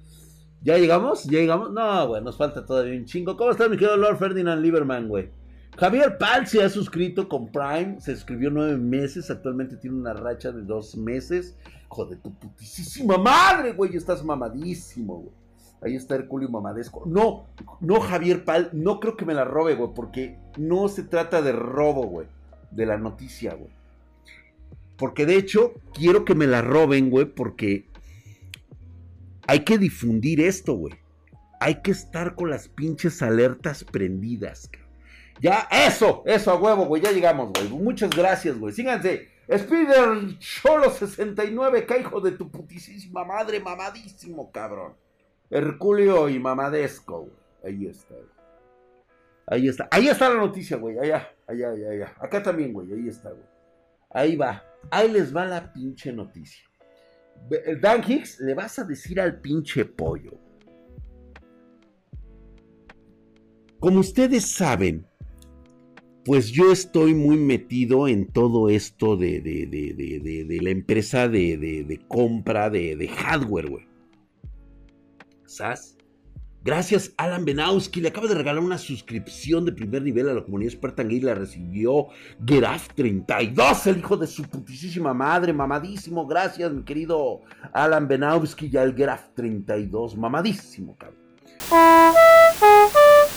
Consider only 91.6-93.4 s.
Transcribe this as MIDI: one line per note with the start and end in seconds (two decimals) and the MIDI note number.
91.73 92.08 64
92.15 92.47 76
92.63 92.84 68
92.96 93.21 74